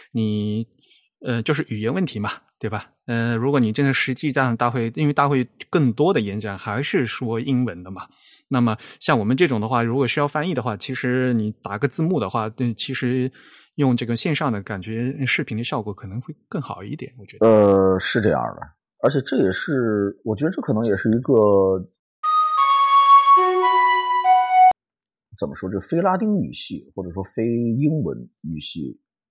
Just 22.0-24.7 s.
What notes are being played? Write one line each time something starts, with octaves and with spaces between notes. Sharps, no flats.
D#6
C#6
F#4
B5
F#5